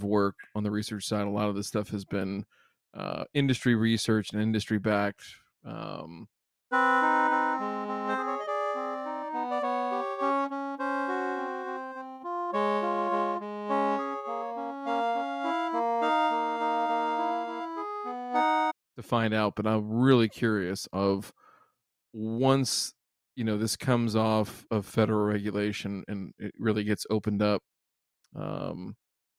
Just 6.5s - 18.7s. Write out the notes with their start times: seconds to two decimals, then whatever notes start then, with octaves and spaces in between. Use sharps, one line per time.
6.72 C4 B4
7.02 D#4
7.31 C4
7.59 G#3
7.88 C4
8.09 C5
8.18 G#4
8.27 C#5
8.40 D#5
8.47 G#4 D5
8.75 C4
9.05 D#4
9.34 B3
9.51 D5
9.62 B3 C#5
9.91 G4
10.21 C#4
10.50 C#4
10.79 C#4 C5
11.08 F#4
11.37 C4
11.66 C4
11.95 C4
12.24 F4
12.53 G#3 C#5
12.82 F4
13.11 G#3
13.40 G#3
13.69 C#4 C#5
13.98 G#4
14.27 A#3
14.56 C#4
14.86 A#3 F5
15.15 C#4
15.44 E4
15.73 A#3
16.02 D#4 F5
16.31 A#3
16.60 D#4
16.89 A#3
17.18 E4
17.47 E4
17.77 G#4
18.05 B3
18.34 D#4 F#5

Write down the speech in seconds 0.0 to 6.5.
work on the research side. A lot of this stuff has been uh, industry research and industry backed um,